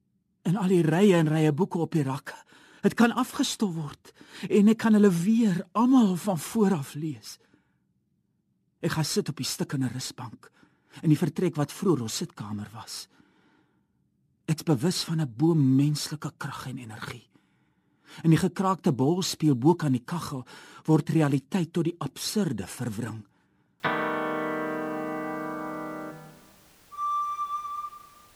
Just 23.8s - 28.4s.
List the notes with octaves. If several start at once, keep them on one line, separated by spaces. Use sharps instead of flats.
D#3 G3 A3 B3
D6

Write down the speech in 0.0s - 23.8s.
en al die rye en rye boeke op die rakke. Dit kan afgestof word en ek kan hulle weer almal van voor af lees. Ek gaan sit op die stukkende rusbank in die vertrek wat vroeër ons sitkamer was. Ek's bewus van 'n bo menslike krag en energie. In die gekraakte bolspeel bo kan die kaggel word realiteit tot die absurde verwring.